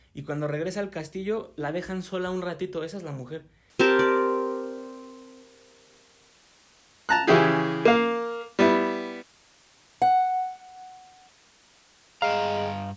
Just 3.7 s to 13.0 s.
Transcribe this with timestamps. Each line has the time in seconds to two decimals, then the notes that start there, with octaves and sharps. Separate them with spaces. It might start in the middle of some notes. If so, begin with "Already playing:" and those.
3.79 C4 G4 A#4 A5
3.99 D5
7.09 A5 A#5 F#6
7.27 C#3 E3 C#4 E4 G4 G#4
7.85 A#3 F5
8.59 G3 B3 E4
10.02 F#5
12.22 G2 G#3 F5 G5 A#5